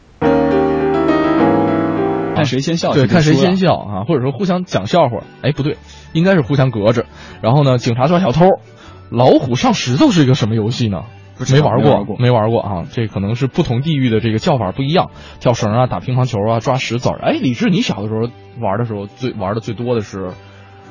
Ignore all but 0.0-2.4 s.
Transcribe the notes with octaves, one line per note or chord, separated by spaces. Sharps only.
D#2 D#3 A#3 C#4 A#4
G4
G4
E4
D#4
E4
G#2 E3 A#3 C#4 E4
E4
G4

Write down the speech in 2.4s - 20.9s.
看谁先笑，对，看谁先笑啊，或者说互相讲笑话。哎，不对，应该是互相隔着。然后呢，警察抓小偷，老虎上石头是一个什么游戏呢？没玩过，没玩过啊！这可能是不同地域的这个叫法不一样，跳绳啊，打乒乓球啊，抓石子儿。哎，李志，你小的时候玩的时候最玩的最多的是？